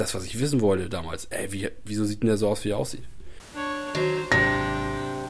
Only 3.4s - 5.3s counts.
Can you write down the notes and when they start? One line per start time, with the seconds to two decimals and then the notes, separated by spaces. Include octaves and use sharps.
3.54 D4 C#5
3.95 D#3 F#3 C5
4.32 G#1 C3 F#3 D4 G5 A#6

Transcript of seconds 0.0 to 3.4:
das, was ich wissen wollte damals. Ey, wie, wieso sieht denn der so aus, wie er aussieht?